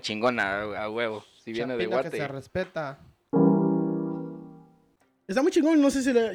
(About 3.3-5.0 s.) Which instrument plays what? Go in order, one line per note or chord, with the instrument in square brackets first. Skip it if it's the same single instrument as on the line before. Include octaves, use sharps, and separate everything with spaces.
[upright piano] E3 G3 A#3 C#4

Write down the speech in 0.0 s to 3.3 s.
chingona a, a huevo. Si viene de Chapina que Guate. se respeta.